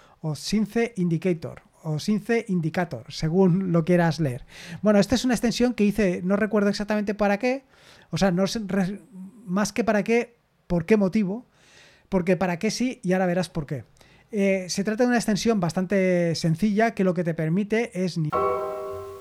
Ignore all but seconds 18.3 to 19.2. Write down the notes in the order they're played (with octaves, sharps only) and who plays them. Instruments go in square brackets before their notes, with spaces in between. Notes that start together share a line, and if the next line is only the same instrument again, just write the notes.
[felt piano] G4 B4 D#5 C6 C#6 E6